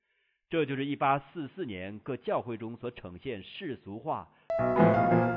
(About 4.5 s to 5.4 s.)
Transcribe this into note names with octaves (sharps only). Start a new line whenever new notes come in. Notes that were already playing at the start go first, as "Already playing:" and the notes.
Already playing: E5
B1
A2 F3 G#3 B3
B1 F5
A#2 F3 A#3